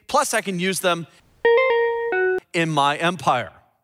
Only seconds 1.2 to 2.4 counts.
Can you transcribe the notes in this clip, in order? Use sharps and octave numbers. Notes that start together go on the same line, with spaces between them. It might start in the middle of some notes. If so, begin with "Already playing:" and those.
A#4
C5
A#4
F#4